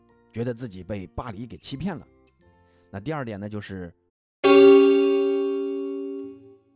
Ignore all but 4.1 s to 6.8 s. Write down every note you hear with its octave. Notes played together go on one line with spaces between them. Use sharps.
C#4 G4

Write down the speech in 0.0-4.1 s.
觉得自己被巴黎给欺骗了。那第二点呢，就是